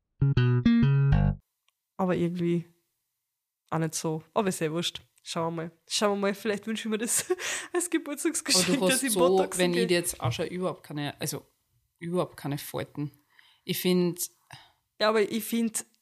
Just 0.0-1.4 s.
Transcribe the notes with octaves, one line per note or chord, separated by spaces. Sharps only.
C#3
B2
A#3
C#3
G1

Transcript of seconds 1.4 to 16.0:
Aber irgendwie auch nicht so. Aber ist eh wurscht. Schauen wir mal. Schauen wir mal, vielleicht wünschen wir das als Geburtstagsgeschenk, dass ich so, Botox wenn ich krieg. dir jetzt auch schon überhaupt keine, also überhaupt keine Falten. Ich finde, Ja, aber ich finde,